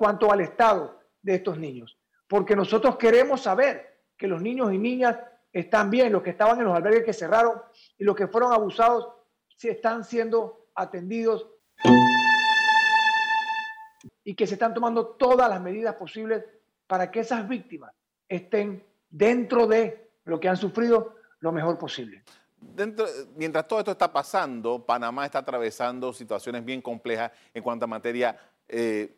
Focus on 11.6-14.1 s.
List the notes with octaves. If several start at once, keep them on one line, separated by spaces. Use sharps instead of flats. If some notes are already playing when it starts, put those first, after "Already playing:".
C2 B2 A5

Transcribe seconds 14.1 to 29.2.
y que se están tomando todas las medidas posibles para que esas víctimas estén dentro de lo que han sufrido lo mejor posible. Dentro, mientras todo esto está pasando, Panamá está atravesando situaciones bien complejas en cuanto a materia eh,